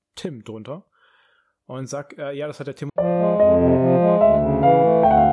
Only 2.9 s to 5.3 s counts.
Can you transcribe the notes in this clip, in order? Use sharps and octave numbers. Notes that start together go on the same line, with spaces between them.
F3 D5
G#3
F2 D#5
C3
F3
G#3
D2 E5
C#3
E3 F5
A3
D2 G5
F#5
F5